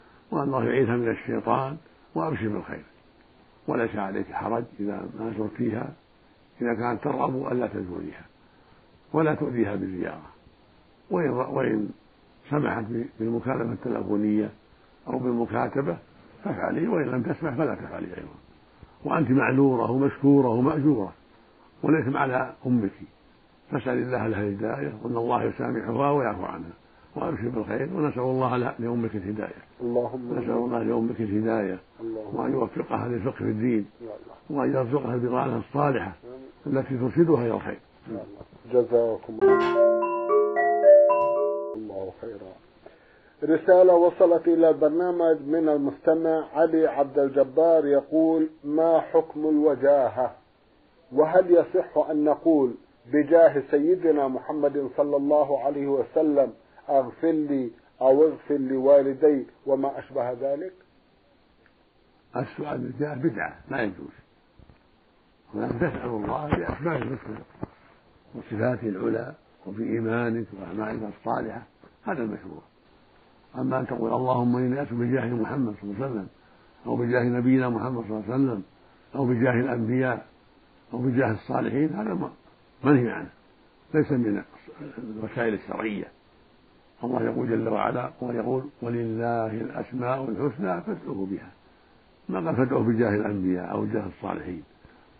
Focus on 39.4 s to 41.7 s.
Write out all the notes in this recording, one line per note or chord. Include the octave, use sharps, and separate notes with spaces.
G4
F4 F5
D5
B5
G#4
F5
D5
B5
G#4